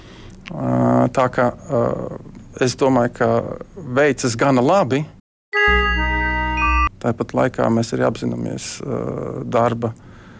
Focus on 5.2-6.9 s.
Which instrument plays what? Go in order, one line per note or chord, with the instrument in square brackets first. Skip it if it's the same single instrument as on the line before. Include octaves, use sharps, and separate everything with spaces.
[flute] G#4 [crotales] B6 F7
[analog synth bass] B1
[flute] D#4
[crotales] D6 D#7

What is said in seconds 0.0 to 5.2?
Uh, tā kā uh, es domāju, ka veicas gana labi,